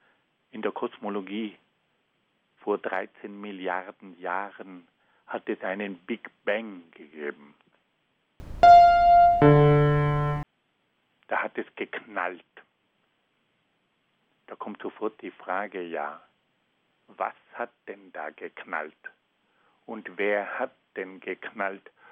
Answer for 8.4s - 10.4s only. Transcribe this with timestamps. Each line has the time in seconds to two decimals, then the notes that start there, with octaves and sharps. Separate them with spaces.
8.63 F5
9.42 D3